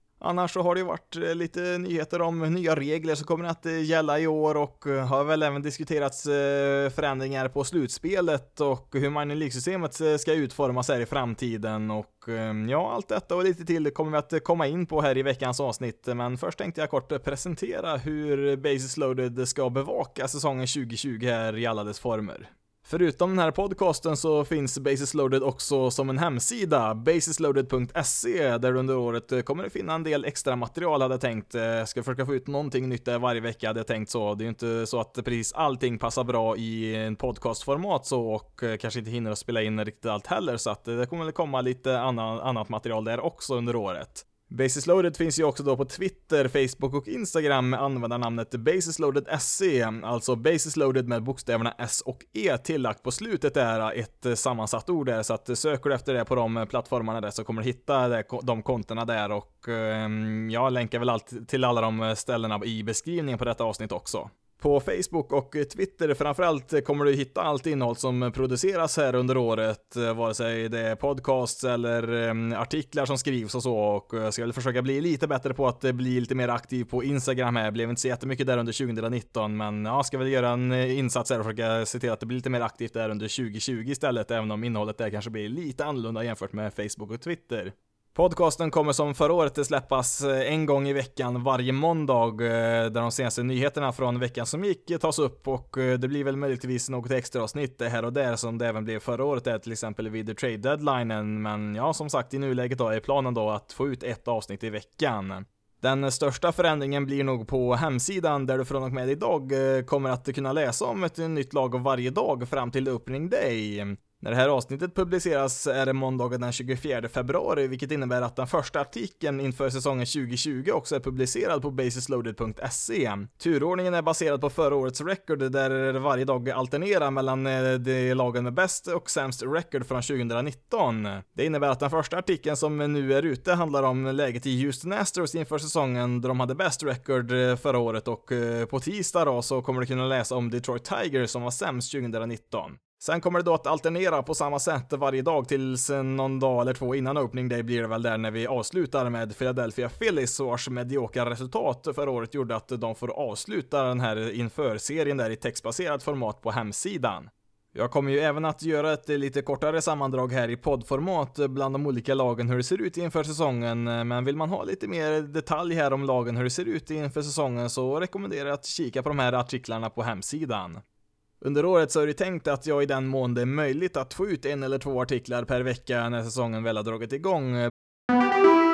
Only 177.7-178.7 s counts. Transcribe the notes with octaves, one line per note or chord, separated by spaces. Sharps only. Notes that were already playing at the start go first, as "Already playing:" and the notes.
B3
G4
G4
E4